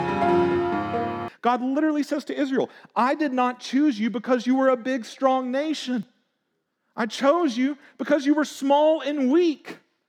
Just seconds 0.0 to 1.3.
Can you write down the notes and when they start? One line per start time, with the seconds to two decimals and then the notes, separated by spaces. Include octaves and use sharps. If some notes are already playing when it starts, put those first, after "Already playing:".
Already playing: F2 C#3 G#4 G#5
0.08 G3
0.21 F4 F5
0.29 F2
0.51 F3
0.72 G#2
0.93 A#3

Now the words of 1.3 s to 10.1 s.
God literally says to Israel, I did not choose you because you were a big, strong nation. I chose you because you were small and weak.